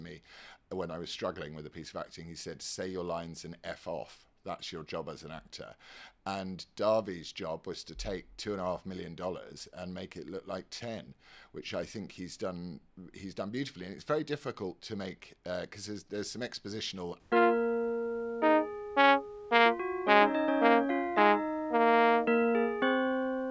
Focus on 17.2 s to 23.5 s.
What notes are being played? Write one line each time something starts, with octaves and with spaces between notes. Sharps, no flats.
A#3 F4 A#4
D#4 G#4
C#4
A#3
F4
F#4
G#3 C#4 C#5
D#4 D#5
D#4 D#5
C#4 C#5
A#3 C#4 C#5
F4 F5
G#3 D#4 D#5
A#3
A#3 A#4
G#4
C4 C5